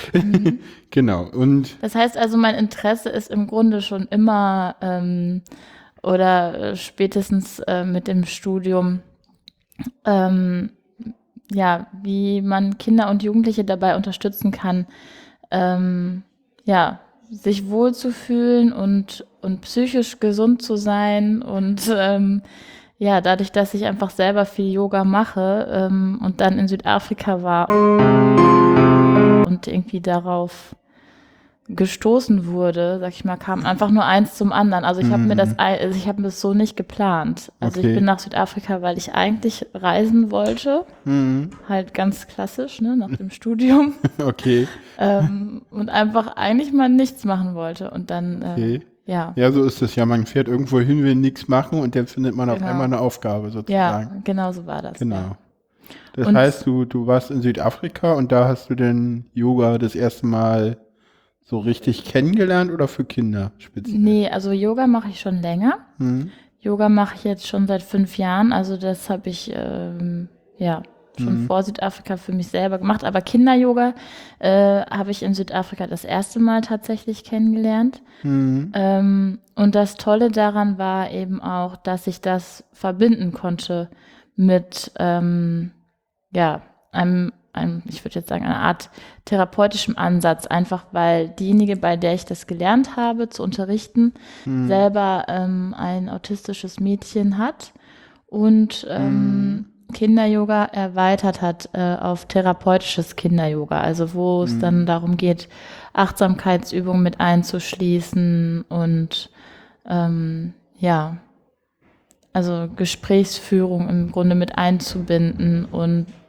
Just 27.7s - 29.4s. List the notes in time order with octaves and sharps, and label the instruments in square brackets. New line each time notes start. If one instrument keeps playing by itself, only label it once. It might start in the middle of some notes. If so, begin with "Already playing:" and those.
Already playing: [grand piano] G#3 C6
C3
F3 C6
C3
G#3